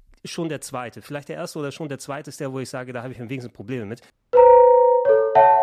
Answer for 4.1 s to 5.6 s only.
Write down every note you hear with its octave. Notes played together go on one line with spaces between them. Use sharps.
B4 C5 A#5
A4 C#5
C#5 E5 F#5 A5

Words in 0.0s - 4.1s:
schon der zweite, vielleicht der erste oder schon der zweite ist der, wo ich sage, da habe ich am wenigsten Probleme mit.